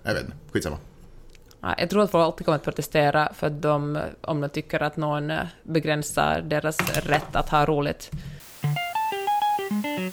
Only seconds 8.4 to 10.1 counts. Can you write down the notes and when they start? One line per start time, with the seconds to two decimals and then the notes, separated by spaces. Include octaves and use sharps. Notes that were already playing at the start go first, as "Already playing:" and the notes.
8.64 D3
8.76 F5
8.95 A5
9.12 G4
9.27 G#5
9.42 G#5
9.59 G4
9.71 G#3
9.84 D4
9.97 F#3